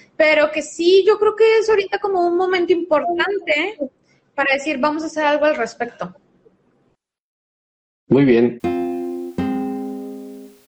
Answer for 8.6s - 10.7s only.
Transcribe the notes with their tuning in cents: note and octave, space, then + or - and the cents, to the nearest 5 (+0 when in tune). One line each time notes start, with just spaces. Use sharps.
C4 +0 F4 +0
G#3 -25 C4 +0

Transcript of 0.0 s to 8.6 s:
pero que sí, yo creo que es ahorita como un momento importante para decir, vamos a hacer algo al respecto. Muy bien.